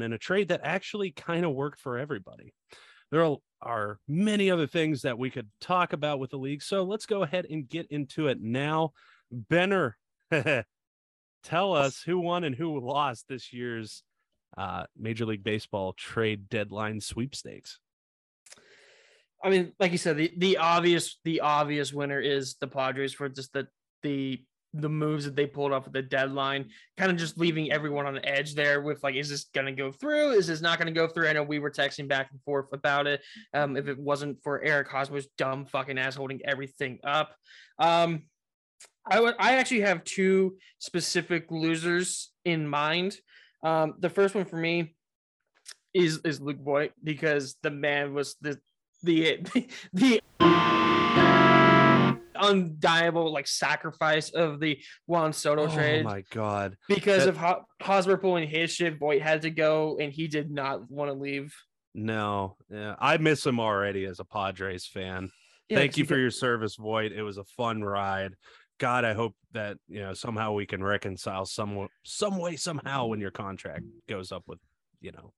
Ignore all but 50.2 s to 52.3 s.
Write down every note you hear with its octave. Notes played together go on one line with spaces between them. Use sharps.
E3 F3 G#3 A#3 D#4
C#3 F#3 E4 F4 G#6